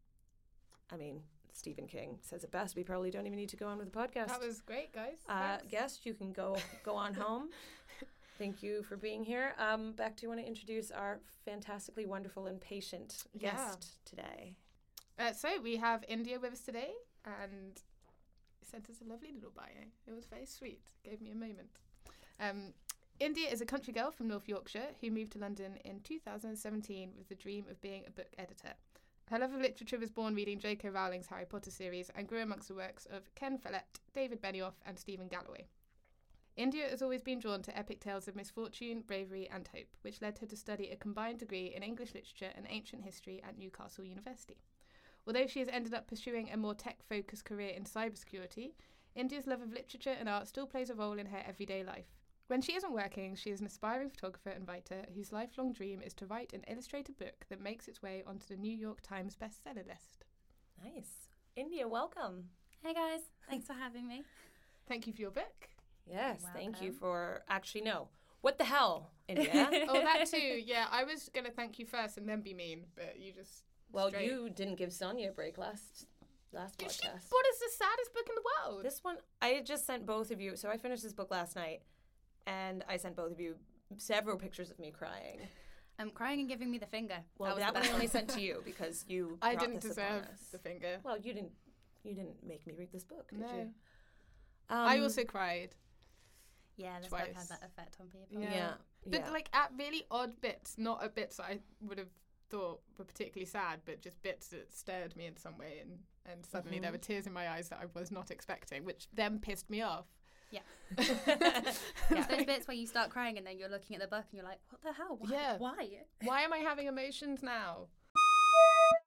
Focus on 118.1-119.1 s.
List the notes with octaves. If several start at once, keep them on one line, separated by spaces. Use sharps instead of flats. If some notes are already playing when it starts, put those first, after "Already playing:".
D#6
E5